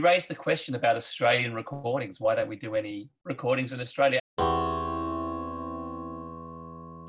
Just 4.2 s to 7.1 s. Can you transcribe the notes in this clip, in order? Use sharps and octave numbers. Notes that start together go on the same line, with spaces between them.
E2 B3 C4 E4 G4 C6 C#6